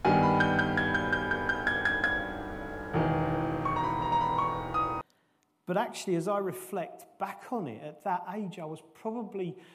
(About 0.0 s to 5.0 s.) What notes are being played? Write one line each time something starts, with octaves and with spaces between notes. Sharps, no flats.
G2 D#3 G3 B3 G#5
B5
G6
G6
G#6
G6
G6
G6
G6
G#6
G#6
G#6
E1 E2 D#3
C#6
A#5
B5
A#5
A#5
B5
C#6
D#6